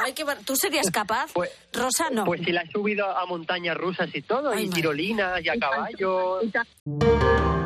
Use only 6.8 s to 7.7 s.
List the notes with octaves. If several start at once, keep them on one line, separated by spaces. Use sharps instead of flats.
D3
D2 A#3
C3
E2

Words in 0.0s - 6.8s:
Hay que ¿Tú serías capaz? Rosa, no. Pues si la he subido a montañas rusas y todo, y tirolinas y a caballo.